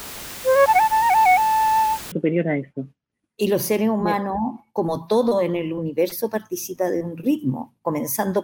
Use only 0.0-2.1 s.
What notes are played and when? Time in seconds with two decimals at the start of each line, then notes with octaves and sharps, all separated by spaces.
0.45 C5
0.55 C#5
0.67 A5
0.75 F#5
0.79 A5
0.91 A5
1.02 A#5
1.10 F#5
1.14 A5
1.26 F#5
1.37 A5